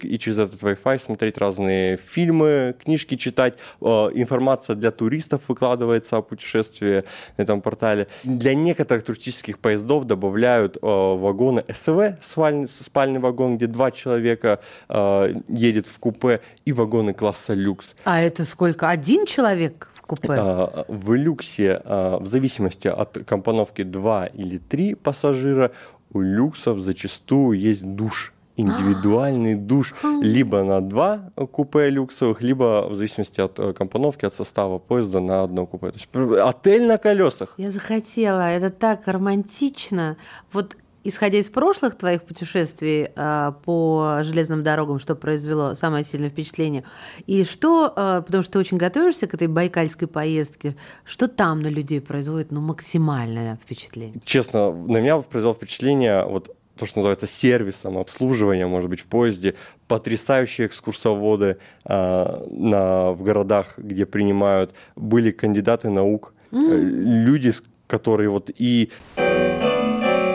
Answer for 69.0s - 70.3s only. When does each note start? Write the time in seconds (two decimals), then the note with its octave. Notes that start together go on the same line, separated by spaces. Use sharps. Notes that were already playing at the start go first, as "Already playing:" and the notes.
69.18 E2 F#3 G5
69.61 A3 B3 D4
70.01 F#3 C4 D5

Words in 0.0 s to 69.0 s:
и через этот Wi-Fi смотреть разные фильмы, книжки читать. А, Информация для туристов выкладывается о путешествии на этом портале. Для некоторых туристических поездов добавляют а, вагоны СВ, спальный, вагон, где два человека а, едет в купе, и вагоны класса люкс. А это сколько? Один человек купе? А, В люксе, а, в зависимости от компоновки 2 или 3 пассажира, у люксов зачастую есть душ индивидуальный душ либо на два купе люксовых, либо в зависимости от э, компоновки, от состава поезда на одно купе. То есть пр- отель на колесах. Я захотела, это так романтично. Вот исходя из прошлых твоих путешествий а, по железным дорогам, что произвело самое сильное впечатление, и что, а, потому что ты очень готовишься к этой байкальской поездке, что там на людей производит ну, максимальное впечатление? Честно, на меня произвело впечатление вот то, что называется сервисом, обслуживанием, может быть, в поезде. Потрясающие экскурсоводы а, на, в городах, где принимают. Были кандидаты наук, э, люди, которые вот и